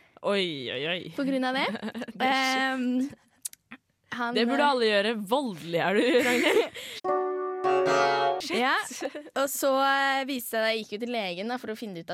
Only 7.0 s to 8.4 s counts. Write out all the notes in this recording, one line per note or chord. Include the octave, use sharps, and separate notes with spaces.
D4 F#4
C#3 F#4
C#3 A3 A#3 A#4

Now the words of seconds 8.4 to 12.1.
Ja, og så eh, viste jeg, Jeg gikk jo til legen da, for å finne ut